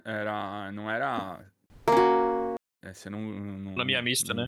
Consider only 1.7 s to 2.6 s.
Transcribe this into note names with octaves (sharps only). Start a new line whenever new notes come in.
A#3 C#4 F#4